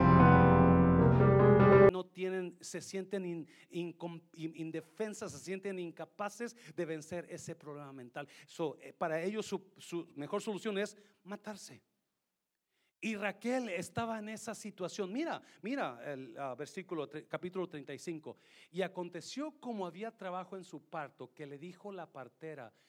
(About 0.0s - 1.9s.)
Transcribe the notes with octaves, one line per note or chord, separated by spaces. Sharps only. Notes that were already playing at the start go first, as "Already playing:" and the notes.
Already playing: F#1 F2 C3 G3 C4
F#1 B3
F2 C3
C2 A#3
G3
B2 G#3
G3
G3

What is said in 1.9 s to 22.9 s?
no tienen, se sienten indefensas, se sienten incapaces de vencer ese problema mental. Eh, para ellos su mejor solución es matarse. Y Raquel estaba en esa situación. Mira, mira el ah, versículo capítulo 35. Y aconteció como había trabajo en su parto que le dijo la partera,